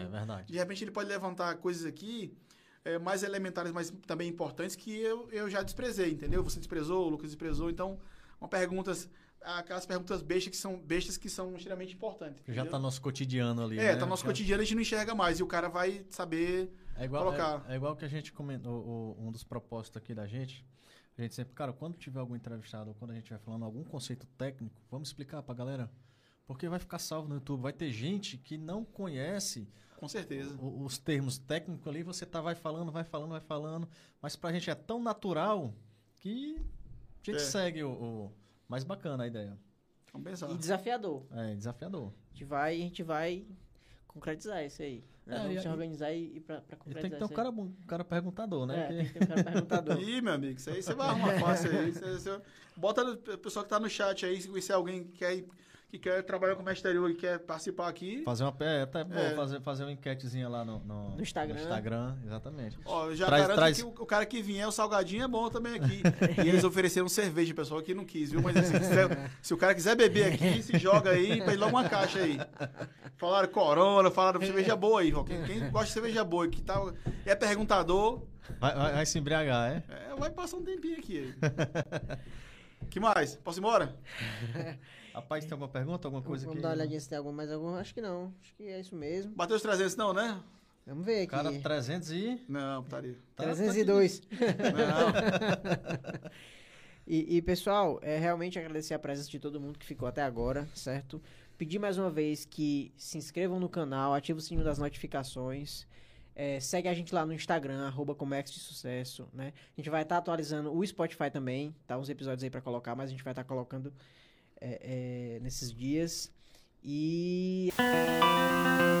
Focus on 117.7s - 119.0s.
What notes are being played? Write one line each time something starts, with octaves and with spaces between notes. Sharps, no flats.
B3
E3
B3
F3 B5 D6
C4
F3
C4
F3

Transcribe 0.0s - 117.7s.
É verdade. de repente ele pode levantar coisas aqui é, mais elementares, mas também importantes que eu, eu já desprezei, entendeu? Você desprezou, o Lucas desprezou. Então, uma perguntas, aquelas perguntas bestas que são, bestas que são extremamente importantes. Já entendeu? tá no nosso cotidiano ali. É, né? tá no nosso Já- cotidiano, a gente não enxerga mais. E o cara vai saber É igual, colocar. é, é igual que a gente comentou, o- um dos propósitos aqui da gente. A gente sempre, cara, quando tiver algum entrevistado ou quando a gente vai falando algum conceito técnico, vamos explicar pra galera. Porque vai ficar salvo no YouTube. Vai ter gente que não conhece Com certeza. o- os termos técnicos ali, você tá, vai falando, vai falando, vai falando. Mas pra gente é tão natural que a gente É. segue o, o- Mais bacana a ideia. Vamos pensar. E desafiador. É desafiador. A gente vai, a gente vai concretizar isso aí. É, Vamos e- se organizar e, e pra, pra concretizar tem que ter um cara, um cara perguntador, né? É, tem que ter um cara perguntador. Ih, meu amigo, isso aí você vai arrumar fácil aí. Você- você- Bota no o pessoal que tá no chat aí, se conhecer alguém que quer, ir- que quer trabalhar com o comércio exterior e quer participar aqui. Fazer uma. É, até bom É. fazer, fazer uma enquetezinha lá no, no, No Instagram. no Instagram, exatamente. Ó, eu já Traz- garanto traz- que o, o cara que vier, o salgadinho é bom também aqui. e eles ofereceram cerveja, pessoal que não quis, viu? Mas assim, se, se o cara quiser beber aqui, se joga aí, pede logo uma caixa aí. Falaram corona, falaram cerveja boa aí, ó. Quem, quem gosta de cerveja boa e que tá, é perguntador, Vai, vai- vai se embriagar, é? é, vai passar um tempinho aqui. que mais? Posso ir embora? Rapaz, tem alguma pergunta, alguma coisa Vamos aqui? dar uma olhadinha se tem alguma mais alguma. Acho que não. Acho que é isso mesmo. Bateu os 300 não, né? Vamos ver aqui. Cara, 300 e. Não, putaria. Tá- 302. Não. E, e, pessoal, é realmente agradecer a presença de todo mundo que ficou até agora, certo? Pedir mais uma vez que se inscrevam no canal, ativem o sininho das notificações. É, segue a gente lá no Instagram, arroba Comex de Sucesso, né? A gente vai estar atualizando o Spotify também, tá? Uns episódios aí pra colocar, mas a gente vai estar colocando é, é, nesses dias. E